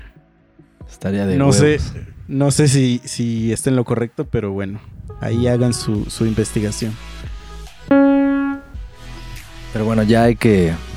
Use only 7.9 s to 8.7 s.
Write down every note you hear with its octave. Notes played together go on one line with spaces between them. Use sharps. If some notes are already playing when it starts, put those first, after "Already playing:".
C#4